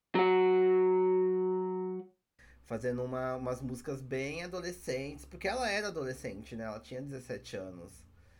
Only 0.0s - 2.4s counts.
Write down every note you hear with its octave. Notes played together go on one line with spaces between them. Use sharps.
F#3 F#4